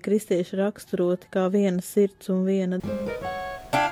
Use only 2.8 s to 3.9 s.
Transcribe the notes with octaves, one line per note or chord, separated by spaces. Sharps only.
G3 G#3 C5
A#4 B4 D5 D#5
C#5 E5 F#5
D4 E4 F5 G5